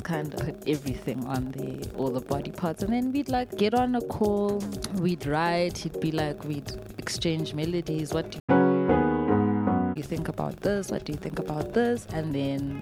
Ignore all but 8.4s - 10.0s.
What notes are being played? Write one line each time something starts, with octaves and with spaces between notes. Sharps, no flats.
C#3 F#3 C#4 B4
D#2 D#3 B3 G#4 B4
G#2 G#3 B3
F#2 F#3 B3